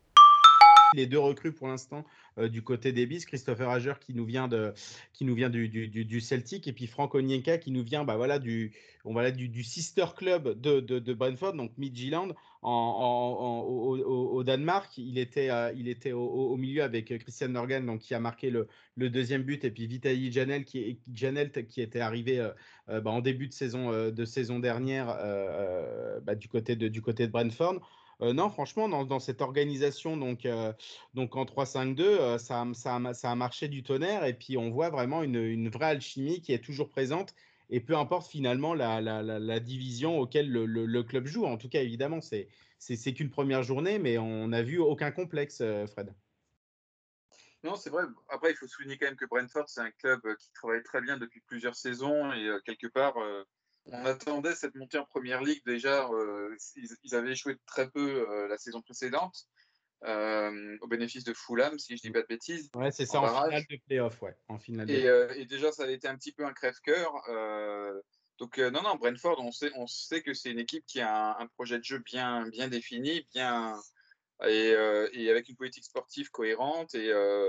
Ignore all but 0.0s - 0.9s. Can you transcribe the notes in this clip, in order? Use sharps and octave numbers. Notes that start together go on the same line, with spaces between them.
D6
E6
G#5
E6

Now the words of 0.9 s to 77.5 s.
les deux recrues pour l'instant euh, du côté des Bis, Christopher Hager qui nous vient de, qui nous vient du, du, du, Celtic et puis Frank Onyeka qui nous vient bah, voilà du, on va du, du sister club de, de, de Brentford, donc Midtjylland en, en, au, au, Danemark. Il était euh, il était au, milieu avec Christian Norgan, donc qui a marqué le, deuxième but, et puis Vitaly Janel qui, Janel, qui était arrivé euh, euh, bah, en début de saison, euh, de saison dernière bah, du, côté de, du côté de Brentford. non, franchement, dans, cette organisation, donc, donc en 3-5-2, ça, ça, ça, a marché du tonnerre. Et puis on voit vraiment une, une vraie alchimie qui est toujours présente et peu importe finalement la, division auquel le, le, club joue. En tout cas, évidemment, c'est qu'une première journée, mais on n'a vu aucun complexe, euh, Fred. Non, c'est vrai. Après, il faut souligner quand même que Brentford, c'est un club qui travaille très bien depuis plusieurs saisons et euh, quelque part, euh, on attendait cette montée en première ligue déjà. Ils, avaient échoué très peu la saison précédente. Euh, au bénéfice de Fulham, si je dis pas de bêtises. Ouais, c'est ça, en, finale de playoff, ouais. En finale et, euh, et, déjà, ça a été un petit peu un crève-cœur. Euh, donc, euh, non, non, Brentford, on sait, on sait que c'est une équipe qui a un, un, projet de jeu bien, bien défini, bien, et, et avec une politique sportive cohérente. Et